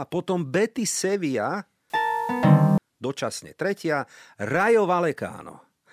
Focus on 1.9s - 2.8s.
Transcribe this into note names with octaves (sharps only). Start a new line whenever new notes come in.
A#4 A5
B3
D3 D#3 G3 C4